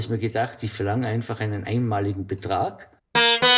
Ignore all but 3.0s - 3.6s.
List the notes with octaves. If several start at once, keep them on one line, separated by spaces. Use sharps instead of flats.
A#3
B3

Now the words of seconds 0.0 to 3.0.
ich mir gedacht, ich verlange einfach einen einmaligen Betrag